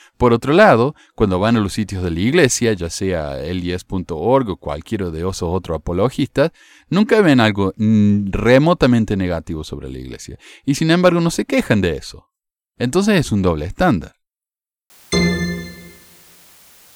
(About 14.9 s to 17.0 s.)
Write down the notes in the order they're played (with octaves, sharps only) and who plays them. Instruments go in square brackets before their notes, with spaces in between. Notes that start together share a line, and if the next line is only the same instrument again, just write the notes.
[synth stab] A#1 E2 F3 A6 C7